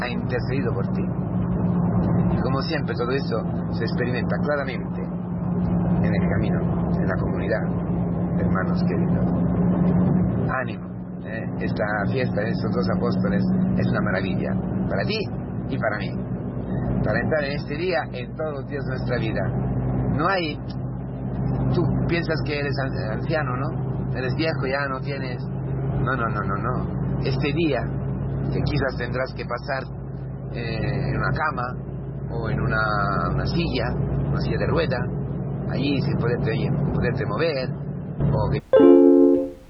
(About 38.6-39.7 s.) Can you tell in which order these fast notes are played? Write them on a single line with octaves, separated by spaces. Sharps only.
C5 A4 C#4 F4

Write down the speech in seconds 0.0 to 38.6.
ha intercedido por ti. Y como siempre, todo eso se experimenta claramente en el camino, en la comunidad, hermanos queridos. Ánimo, ¿eh? esta fiesta de estos dos apóstoles es una maravilla, para ti y para mí, para entrar en este día en todos los días de nuestra vida. No hay, tú piensas que eres anciano, ¿no? Eres viejo, ya no tienes... No, no, no, no, no. Este día, que quizás tendrás que pasar eh, en una cama, o en una, una silla, una silla de rueda, allí sin poderte, poderte mover, o que